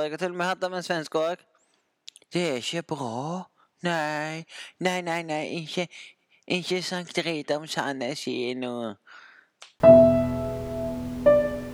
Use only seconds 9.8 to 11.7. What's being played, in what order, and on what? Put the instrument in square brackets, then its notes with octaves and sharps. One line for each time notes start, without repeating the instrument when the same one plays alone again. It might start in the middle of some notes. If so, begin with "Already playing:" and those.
[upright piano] E2 B2 E5
D5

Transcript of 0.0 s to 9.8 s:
Jeg har til og med hørt av en svenske òg. Det er ikke bra. Nei, nei, nei, nei. Ikke, ikke snakk dritt om Sandnes kino.